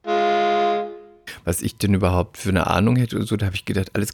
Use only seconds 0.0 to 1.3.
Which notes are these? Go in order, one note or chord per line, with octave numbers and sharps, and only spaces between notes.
G#3 F4